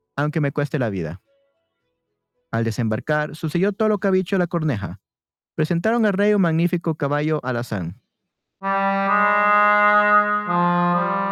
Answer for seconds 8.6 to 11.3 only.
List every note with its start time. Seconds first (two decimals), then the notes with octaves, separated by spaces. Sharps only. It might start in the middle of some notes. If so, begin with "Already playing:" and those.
8.63 G3
9.08 G#3
10.48 F3
10.95 G3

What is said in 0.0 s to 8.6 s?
aunque me cueste la vida. Al desembarcar, sucedió todo lo que había dicho la corneja. Presentaron al rey un magnífico caballo alazán.